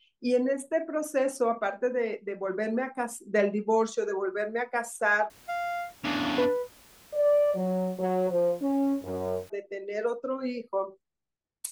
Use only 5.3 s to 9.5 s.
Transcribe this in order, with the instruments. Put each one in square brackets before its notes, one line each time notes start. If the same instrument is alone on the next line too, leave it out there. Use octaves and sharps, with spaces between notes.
[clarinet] F5
[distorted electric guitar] E2 C#3 [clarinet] D4
[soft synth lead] B4
[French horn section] D5
F#3
F#3
F3
C#4
F#2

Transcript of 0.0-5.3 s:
Y en este proceso, aparte de, de volverme a del divorcio, de volverme a casar,